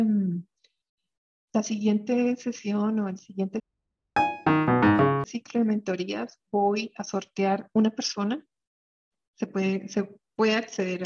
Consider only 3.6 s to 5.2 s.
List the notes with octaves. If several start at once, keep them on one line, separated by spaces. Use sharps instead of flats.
G#5
D#3
B2
G#2
C#3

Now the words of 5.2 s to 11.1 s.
ciclo de mentorías voy a sortear una persona. Se puede, se puede acceder